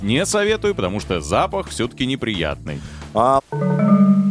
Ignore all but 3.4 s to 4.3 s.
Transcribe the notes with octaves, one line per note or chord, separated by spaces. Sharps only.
D3
F#3
D3
G#3
G3